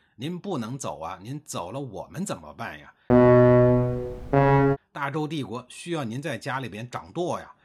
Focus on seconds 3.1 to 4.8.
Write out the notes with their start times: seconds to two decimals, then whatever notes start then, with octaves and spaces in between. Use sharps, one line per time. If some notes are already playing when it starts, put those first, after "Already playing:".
Already playing: B2
4.33 C#3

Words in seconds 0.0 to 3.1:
：“您不能走啊！您走了我们怎么办呀？